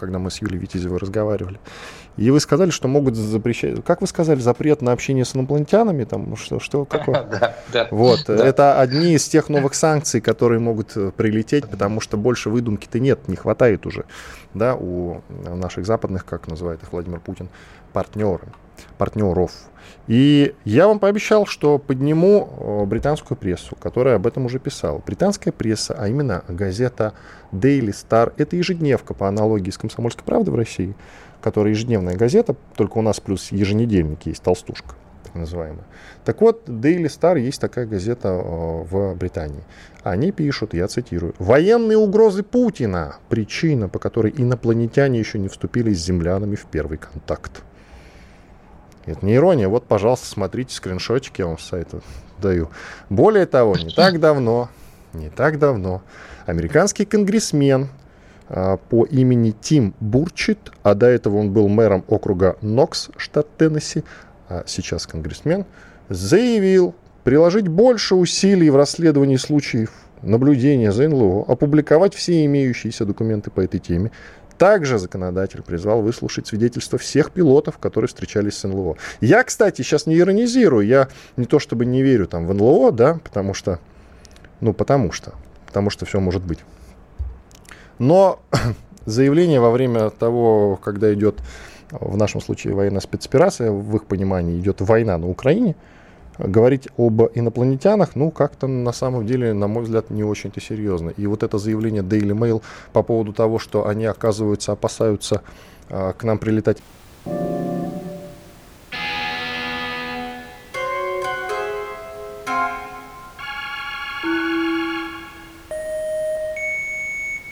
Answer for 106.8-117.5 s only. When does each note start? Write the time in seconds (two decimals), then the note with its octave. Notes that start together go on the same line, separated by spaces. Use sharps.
107.26 E2 C#3 F3 F#3 D5
108.93 B3 G#4
110.74 F#4 C5 C#5
111.22 F#4 C5
111.49 G#4 C5 E5
112.47 C4 F4 F#5 G#5
113.39 G#5 C#6 F6
114.23 E4 F#6
115.71 D#5
116.57 C#7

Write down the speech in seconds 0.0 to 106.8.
когда мы с Юлией Витязевой разговаривали. И вы сказали, что могут запрещать... Как вы сказали, запрет на общение с инопланетянами? Там, что, что какое? Да, да. Вот. Это одни из тех новых санкций, которые могут э, прилететь, потому что больше выдумки-то нет, не хватает уже да, у наших западных, как называет их Владимир Путин, партнеры, партнеров. И я вам пообещал, что подниму э, британскую прессу, которая об этом уже писала. Британская пресса, а именно газета Daily Star, это ежедневка по аналогии с «Комсомольской правдой» в России, которая ежедневная газета, только у нас плюс еженедельник есть, толстушка так называемая. Так вот, Daily Star есть такая газета э, в Британии. Они пишут, я цитирую, «Военные угрозы Путина– причина, по которой инопланетяне еще не вступили с землянами в первый контакт». Это не ирония. Вот, пожалуйста, смотрите скриншотики, я вам с сайта даю. Более того, не так давно, не так давно, американский конгрессмен а, по имени Тим Бурчит, а до этого он был мэром округа Нокс, штат Теннесси, а сейчас конгрессмен, заявил приложить больше усилий в расследовании случаев наблюдения за НЛО, опубликовать все имеющиеся документы по этой теме. Также законодатель призвал выслушать свидетельства всех пилотов, которые встречались с НЛО. Я, кстати, сейчас не иронизирую, я не то чтобы не верю там в НЛО, да, потому что, ну, потому что, потому что все может быть. Но заявление во время того, когда идет, в нашем случае, военная спецоперация, в их понимании идет война на Украине, говорить об инопланетянах, ну, как-то на самом деле, на мой взгляд, не очень-то серьезно. И вот это заявление Daily Mail по поводу того, что они, оказывается, опасаются э, к нам прилетать